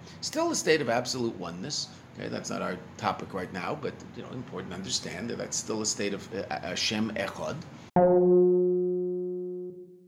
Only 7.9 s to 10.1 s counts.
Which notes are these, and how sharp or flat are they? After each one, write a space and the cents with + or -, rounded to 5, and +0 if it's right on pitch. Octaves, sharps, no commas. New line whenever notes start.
F#3 -45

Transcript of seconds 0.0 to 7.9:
Still a state of absolute oneness. Okay, that's not our topic right now, but you know, important to understand that that's still a state of uh, Hashem Echad.